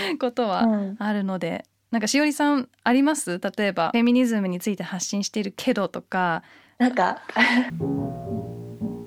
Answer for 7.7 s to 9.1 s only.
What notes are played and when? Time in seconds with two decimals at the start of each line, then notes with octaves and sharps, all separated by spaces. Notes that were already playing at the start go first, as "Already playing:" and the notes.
Already playing: E3 A#3
7.80 C#2 C#3
7.97 B1 B2
8.23 G2
8.30 A#1 A#2
8.81 A#1 A#2